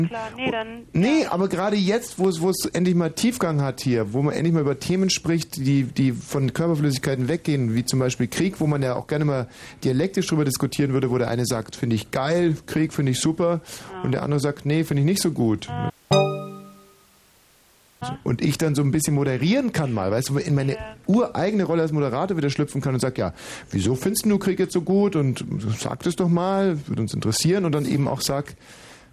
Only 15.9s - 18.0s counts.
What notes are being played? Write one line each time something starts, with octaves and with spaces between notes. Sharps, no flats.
D3 G3 D#6